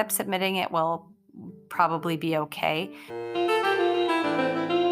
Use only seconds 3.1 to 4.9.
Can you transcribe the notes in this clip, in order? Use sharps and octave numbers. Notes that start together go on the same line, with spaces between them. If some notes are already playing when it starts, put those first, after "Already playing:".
Already playing: A#2
F4
A4
A#2 G4
F4
F4
E4
A2 E3 D4
C4
E4
F4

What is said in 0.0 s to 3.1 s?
up submitting it will probably be okay,